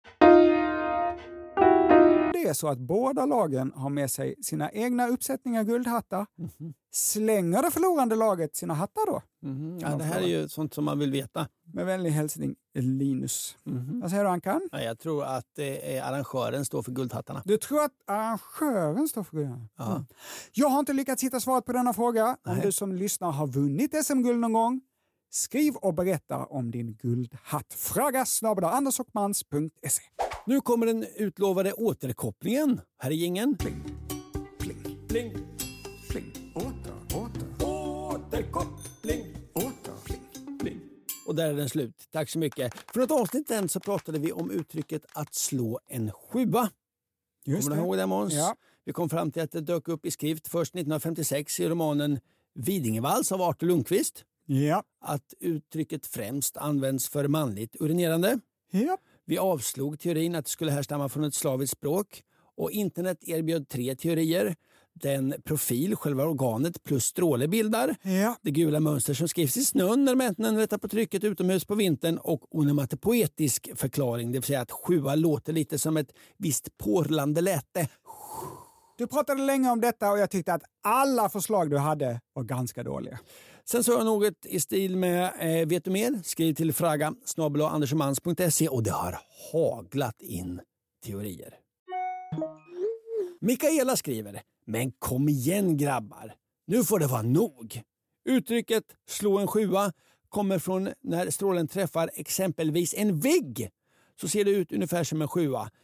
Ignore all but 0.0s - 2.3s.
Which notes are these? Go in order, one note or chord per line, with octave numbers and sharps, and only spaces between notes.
D#4 F4
G4
E4 F#4
D#4 F4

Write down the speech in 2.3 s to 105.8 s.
det är så att båda lagen har med sig sina egna uppsättningar guldhattar, slänger det förlorande laget sina hattar då? Ja, det här är ju sånt som man vill veta. Med vänlig hälsning Linus. Vad säger du Ankan? Ja, jag tror att eh, arrangören står för guldhattarna. Du tror att arrangören står för guldhattarna? Mm. Jag har inte lyckats hitta svaret på denna fråga. Om du som lyssnar har vunnit SM-guld någon gång, skriv och berätta om din guldhatt. Fråga snabel andersochmans.se. Nu kommer den utlovade återkopplingen. Här är jingeln. Pling, pling, pling, pling. Åter, åter. Återkoppling. Åter, pling, pling. Och där är den slut. Tack så mycket. För något avsnitt sen så pratade vi om uttrycket att slå en sjua. Just Kommer du det. ihåg det Måns? Ja. Vi kom fram till att det dök upp i skrift först 1956 i romanen Vidingevals av Artur Lundqvist. Ja. Att uttrycket främst används för manligt urinerande. Ja. Vi avslog teorin att det skulle härstamma från ett slaviskt språk och internet erbjöd tre teorier. Den profil själva organet plus stråle bildar. Ja. Det gula mönster som skrivs i snön när männen rättar på trycket utomhus på vintern och onomatopoetisk förklaring, det vill säga att sjua låter lite som ett visst porlande läte. Du pratade länge om detta och jag tyckte att alla förslag du hade var ganska dåliga. Sen sa jag något i stil med eh, Vet du mer? Skriv till fraga andersomans.se och det har haglat in teorier. Mikaela skriver Men kom igen grabbar! Nu får det vara nog! Uttrycket slå en sjua kommer från när strålen träffar exempelvis en vägg. Så ser det ut ungefär som en sjua.